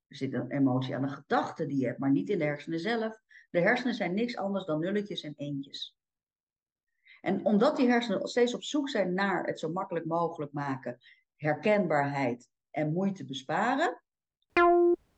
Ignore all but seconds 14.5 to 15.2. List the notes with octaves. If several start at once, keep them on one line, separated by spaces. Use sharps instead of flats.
F4